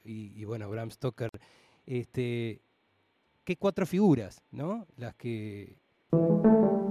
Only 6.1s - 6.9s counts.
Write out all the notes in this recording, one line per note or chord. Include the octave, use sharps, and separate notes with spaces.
E3
G#3
A3
G3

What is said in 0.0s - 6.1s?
y, bueno, Bram Stoker. Este, qué cuatro figuras, ¿no? Las que,